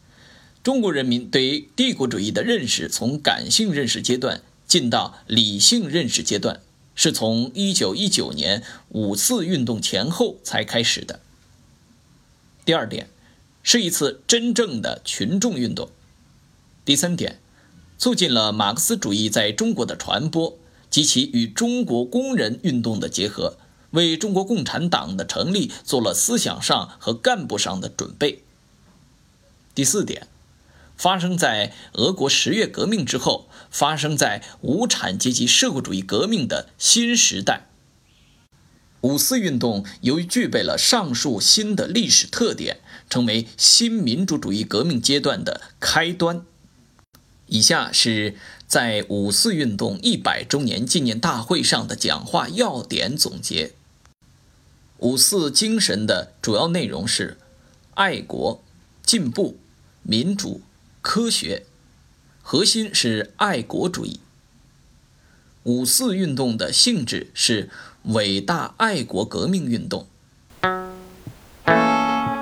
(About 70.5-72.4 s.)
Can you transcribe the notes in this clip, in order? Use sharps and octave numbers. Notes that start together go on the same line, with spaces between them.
F#3
E3 A3 A#3 C#4 A4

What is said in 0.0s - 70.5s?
中国人民对于帝国主义的认识从感性认识阶段进到理性认识阶段，是从1919年五四运动前后才开始的。第二点，是一次真正的群众运动。第三点，促进了马克思主义在中国的传播及其与中国工人运动的结合。为中国共产党的成立做了思想上和干部上的准备。第四点，发生在俄国十月革命之后，发生在无产阶级社会主义革命的新时代。五四运动由于具备了上述新的历史特点，成为新民主主义革命阶段的开端。以下是在五四运动一百周年纪念大会上的讲话要点总结。五四精神的主要内容是：爱国、进步、民主、科学，核心是爱国主义。五四运动的性质是伟大爱国革命运动、